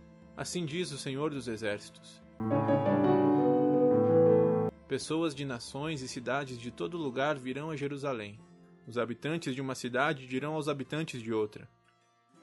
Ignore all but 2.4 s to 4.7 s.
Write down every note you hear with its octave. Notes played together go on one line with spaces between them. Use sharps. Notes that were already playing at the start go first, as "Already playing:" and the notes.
Already playing: A2
C#3 C#4 C#5
C#3 C#4 C#5
G3 D4 D5
C#3 F#4 F#5
D3
B3
D3
B3
A2
E3
A3
A2